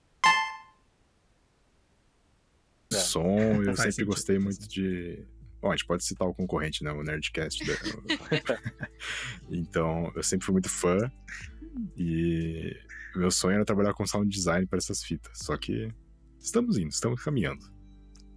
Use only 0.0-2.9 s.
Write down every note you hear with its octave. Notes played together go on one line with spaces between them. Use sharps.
A5 C6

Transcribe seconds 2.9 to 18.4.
verdade. som eu Faz sempre sentido. gostei muito de. Bom, a gente pode citar o concorrente, né? O Nerdcast. da- então, eu sempre fui muito fã. E meu sonho era trabalhar com sound design para essas fitas. Só que estamos indo, estamos caminhando.